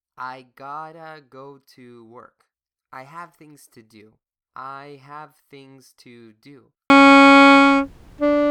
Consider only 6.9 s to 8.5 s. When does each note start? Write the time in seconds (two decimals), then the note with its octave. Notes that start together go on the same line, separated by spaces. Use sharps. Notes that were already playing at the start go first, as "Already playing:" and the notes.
Already playing: C#4
8.21 D4